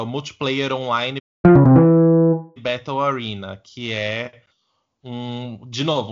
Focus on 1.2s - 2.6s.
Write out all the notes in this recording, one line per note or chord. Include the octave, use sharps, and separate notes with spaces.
F3
C#3
C3
E3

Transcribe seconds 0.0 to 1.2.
o Multiplayer Online